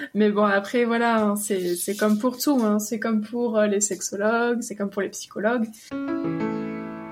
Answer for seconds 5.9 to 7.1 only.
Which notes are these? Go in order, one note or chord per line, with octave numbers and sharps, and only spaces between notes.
C#4
E4
E3
A3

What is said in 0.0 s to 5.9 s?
Mais bon, après, voilà, hein, c'est, c'est comme pour tout. Hein. C'est comme pour euh, les sexologues, c'est comme pour les psychologues.